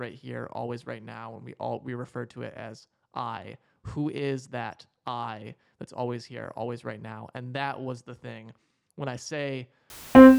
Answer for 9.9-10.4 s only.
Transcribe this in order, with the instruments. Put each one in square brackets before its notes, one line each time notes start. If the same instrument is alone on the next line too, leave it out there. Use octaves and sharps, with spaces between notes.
[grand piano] C4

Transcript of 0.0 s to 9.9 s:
right here, always right now, and we all we refer to it as I. Who is that I that's always here, always right now? And that was the thing. When I say